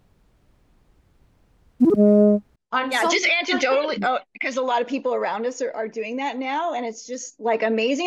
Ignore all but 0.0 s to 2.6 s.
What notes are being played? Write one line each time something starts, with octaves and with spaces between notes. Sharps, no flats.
B3
E4
G#4
G#3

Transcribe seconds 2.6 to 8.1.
on yeah, just anecdotally, oh, because a lot of people around us are, are doing that now, and it's just like amazing.